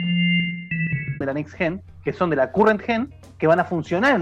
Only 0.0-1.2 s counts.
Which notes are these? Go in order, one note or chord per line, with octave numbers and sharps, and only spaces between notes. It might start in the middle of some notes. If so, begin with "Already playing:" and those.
Already playing: F3
E3
C#3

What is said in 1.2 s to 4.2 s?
de la next gen, que son de la current gen, que van a funcionar en